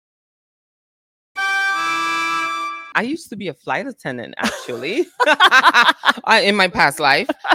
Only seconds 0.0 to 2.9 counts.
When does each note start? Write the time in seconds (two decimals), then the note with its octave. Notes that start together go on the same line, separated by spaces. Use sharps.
1.38 G5 D6
1.76 E4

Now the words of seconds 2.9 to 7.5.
I used to be a flight attendant actually uh, in my past life,